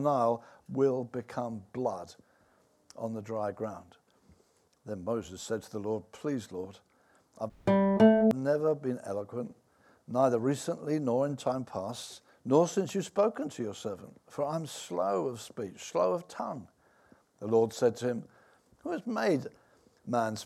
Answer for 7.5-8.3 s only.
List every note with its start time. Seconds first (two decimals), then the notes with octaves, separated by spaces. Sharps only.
7.67 G3
8.00 A3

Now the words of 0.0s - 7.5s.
Nile will become blood on the dry ground. Then Moses said to the Lord, Please, Lord, I've